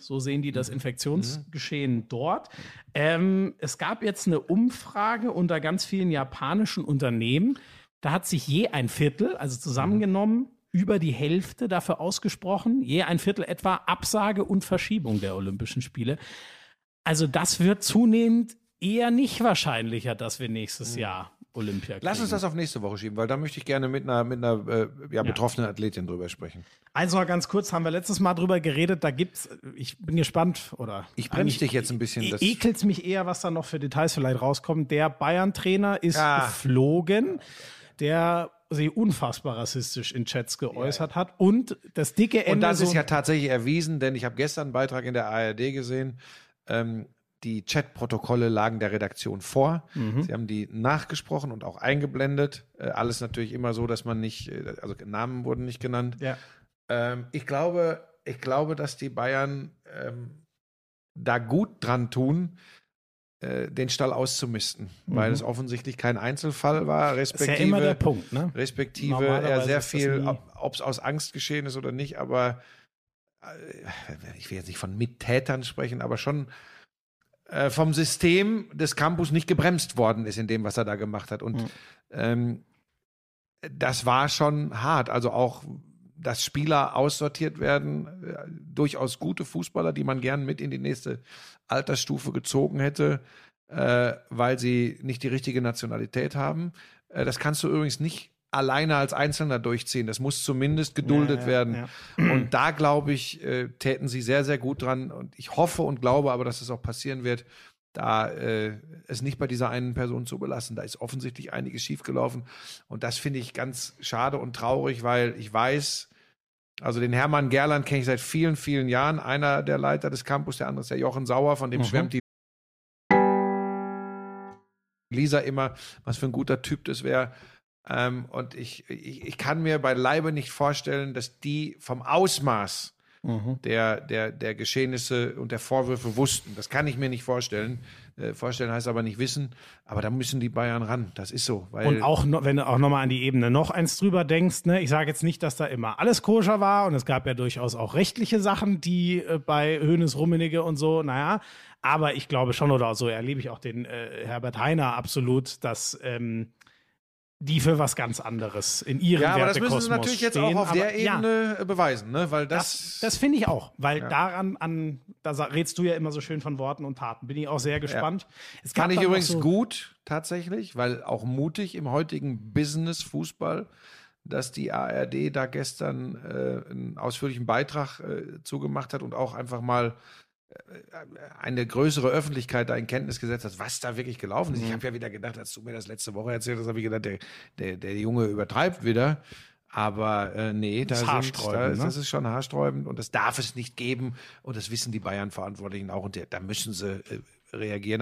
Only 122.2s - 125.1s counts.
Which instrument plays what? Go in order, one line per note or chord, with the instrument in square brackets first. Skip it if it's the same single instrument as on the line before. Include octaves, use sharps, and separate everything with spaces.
[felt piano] G3 B3 G#5 B6